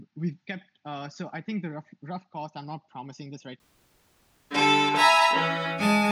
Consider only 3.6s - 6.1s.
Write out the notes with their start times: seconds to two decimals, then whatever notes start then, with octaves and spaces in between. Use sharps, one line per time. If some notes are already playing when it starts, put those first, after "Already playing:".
4.51 D3 G3 A4
4.96 E5 G#5 A#5 B5
5.33 E3 C#4
5.78 G#3 G#5 A5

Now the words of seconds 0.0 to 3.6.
we've kept, uh, so I think the rough, rough cost, I'm not promising this right